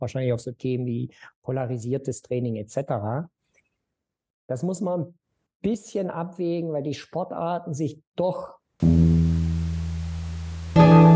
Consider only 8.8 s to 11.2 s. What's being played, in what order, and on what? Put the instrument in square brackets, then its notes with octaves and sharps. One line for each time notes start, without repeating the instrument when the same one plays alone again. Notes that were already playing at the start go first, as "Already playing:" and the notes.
[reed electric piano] E2
[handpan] E3 [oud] D4 G#4